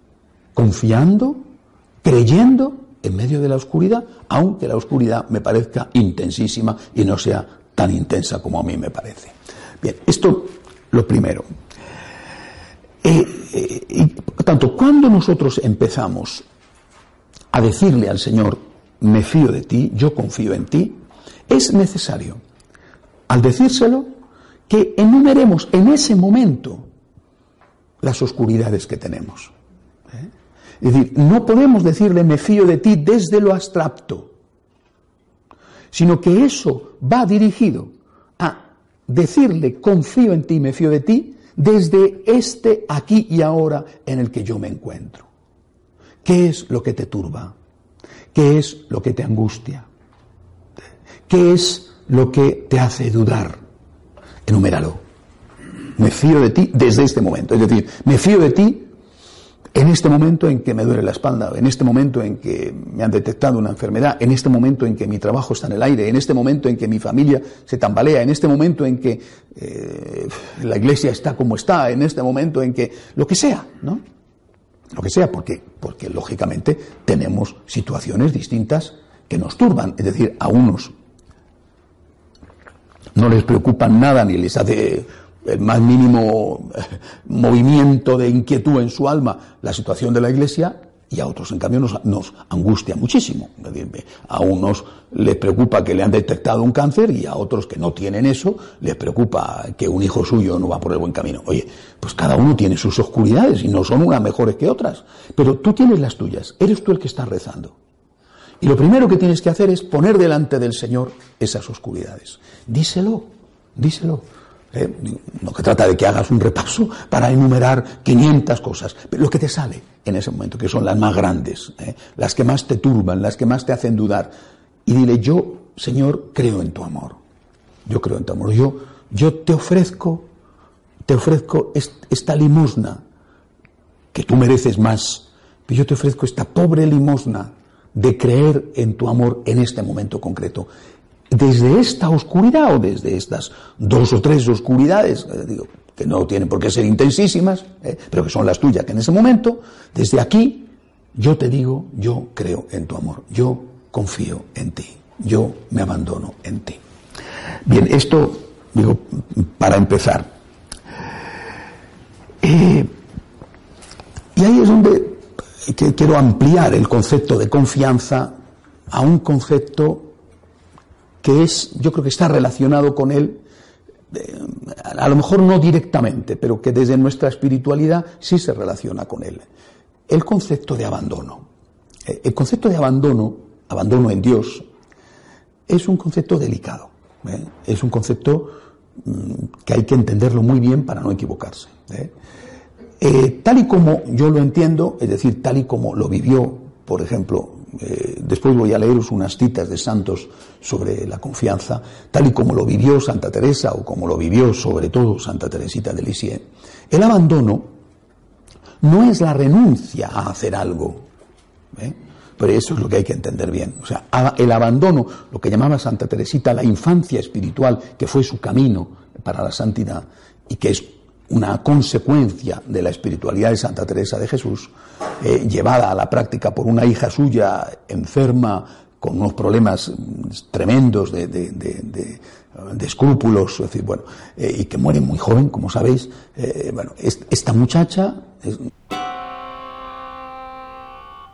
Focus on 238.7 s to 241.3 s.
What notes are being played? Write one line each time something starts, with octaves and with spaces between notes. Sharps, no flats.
C4 G4 C#5 E5 F#5 D6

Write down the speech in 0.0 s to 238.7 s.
confiando, creyendo en medio de la oscuridad, aunque la oscuridad me parezca intensísima y no sea tan intensa como a mí me parece. Bien, esto lo primero. Eh, eh, y, por tanto, cuando nosotros empezamos a decirle al Señor, me fío de ti, yo confío en ti, es necesario, al decírselo, que enumeremos en ese momento las oscuridades que tenemos. ¿eh? Es decir, no podemos decirle me fío de ti desde lo abstracto, sino que eso va dirigido a decirle confío en ti, me fío de ti, desde este aquí y ahora en el que yo me encuentro. ¿Qué es lo que te turba? ¿Qué es lo que te angustia? ¿Qué es lo que te hace dudar? Enuméralo. Me fío de ti desde este momento. Es decir, me fío de ti en este momento en que me duele la espalda, en este momento en que me han detectado una enfermedad, en este momento en que mi trabajo está en el aire, en este momento en que mi familia se tambalea, en este momento en que eh, la iglesia está como está, en este momento en que lo que sea, ¿no? Lo que sea, porque, porque lógicamente tenemos situaciones distintas que nos turban, es decir, a unos no les preocupan nada ni les hace el más mínimo eh, movimiento de inquietud en su alma la situación de la Iglesia y a otros, en cambio, nos, angustia muchísimo. A unos les preocupa que le han detectado un cáncer y a otros que no tienen eso les preocupa que un hijo suyo no va por el buen camino. Oye, pues cada uno tiene sus oscuridades y no son unas mejores que otras, pero tú tienes las tuyas, eres tú el que estás rezando. Y lo primero que tienes que hacer es poner delante del Señor esas oscuridades. Díselo, díselo. ¿Eh? no que trata de que hagas un repaso para enumerar 500 cosas, pero lo que te sale en ese momento, que son las más grandes, ¿eh? las que más te turban, las que más te hacen dudar. Y dile, yo, Señor, creo en tu amor. Yo creo en tu amor. Yo, yo te ofrezco, te ofrezco esta limosna, que tú mereces más, pero yo te ofrezco esta pobre limosna de creer en tu amor en este momento concreto desde esta oscuridad o desde estas dos o tres oscuridades, eh, digo, que no tienen por qué ser intensísimas, eh, pero que son las tuyas, que en ese momento, desde aquí, yo te digo, yo creo en tu amor, yo confío en ti, yo me abandono en ti. Bien, esto, digo, para empezar. Eh, y ahí es donde quiero ampliar el concepto de confianza a un concepto que es, yo creo que está relacionado con él, eh, a lo mejor no directamente, pero que desde nuestra espiritualidad sí se relaciona con él. el concepto de abandono. Eh, el concepto de abandono, abandono en Dios, es un concepto delicado. ¿eh? Es un concepto mm, que hay que entenderlo muy bien para no equivocarse. tal y como yo lo entiendo, es decir, tal y como lo vivió, por ejemplo, después voy a leeros unas citas de santos sobre la confianza, tal y como lo vivió Santa Teresa o como lo vivió sobre todo Santa Teresita de Lisieux, el abandono no es la renuncia a hacer algo. ¿eh? Pero eso es lo que hay que entender bien. O sea, el abandono, lo que llamaba Santa Teresita la infancia espiritual, que fue su camino para la santidad y que es una consecuencia de la espiritualidad de Santa Teresa de Jesús, eh, llevada a la práctica por una hija suya enferma con unos problemas tremendos de, escrúpulos, es decir, bueno, eh, y que muere muy joven, como sabéis. Eh, bueno, esta muchacha,